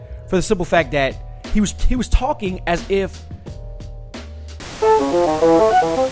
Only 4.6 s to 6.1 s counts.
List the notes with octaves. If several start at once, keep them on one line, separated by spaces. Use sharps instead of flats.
A4
C#3
F3
D#3
E3
A3
F#5
E3
C4